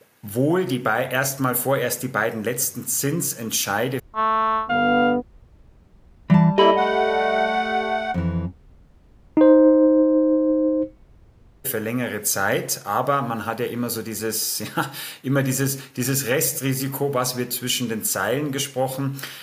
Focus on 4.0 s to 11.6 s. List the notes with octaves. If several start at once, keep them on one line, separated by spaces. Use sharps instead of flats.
A3
G2 D3 B3 F5
E3 G3 A5
A#3 E4 G4 A4 D5 D#5 B5
A3 F#5
F2 E3
D#4 C5